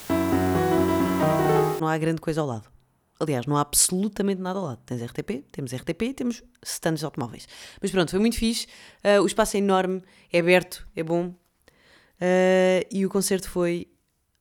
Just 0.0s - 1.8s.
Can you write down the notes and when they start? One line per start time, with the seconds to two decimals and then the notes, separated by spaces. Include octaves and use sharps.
0.10 F#2 E4
0.32 F#2 F#4
0.55 E3 F#4
0.71 E4
0.78 F#2
0.88 E4
1.00 F#2
1.05 E4
1.20 D#3 D#4
1.30 E4
1.39 F#4
1.45 D#3 A4
1.56 G#4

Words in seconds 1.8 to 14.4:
não há grande coisa ao lado. Aliás, não há absolutamente nada ao lado. Tens RTP, temos RTP, temos stands de automóveis. Mas pronto, foi muito fixe. Uh, o espaço é enorme, é aberto, é bom. Uh, e o concerto foi